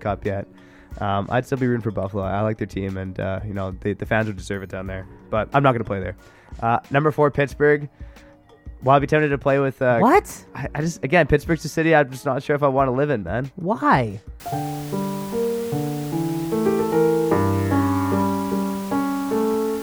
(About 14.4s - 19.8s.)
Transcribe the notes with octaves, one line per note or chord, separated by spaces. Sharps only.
F5
D3 G5
G3
A#3 A#4
D3
E3
A3
G4
A4
E3 A#4
G2
C#4
G3
G3
C#4
A3 A4